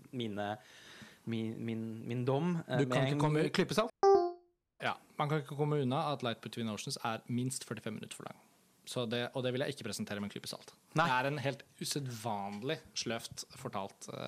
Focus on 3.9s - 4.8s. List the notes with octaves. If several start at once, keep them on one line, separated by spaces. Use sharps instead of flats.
G4
F4